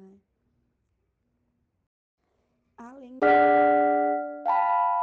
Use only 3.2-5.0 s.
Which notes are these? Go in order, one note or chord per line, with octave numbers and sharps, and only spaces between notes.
D4 G#4 D5 F#5 F6 B6
F5 G5 A5 B5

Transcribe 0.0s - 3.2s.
né? Além